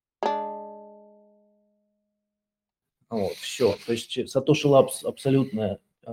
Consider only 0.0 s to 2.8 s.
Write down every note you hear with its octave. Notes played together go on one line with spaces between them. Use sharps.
G#3 D4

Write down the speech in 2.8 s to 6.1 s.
Вот, все. То есть Satoshi Labs абсолютно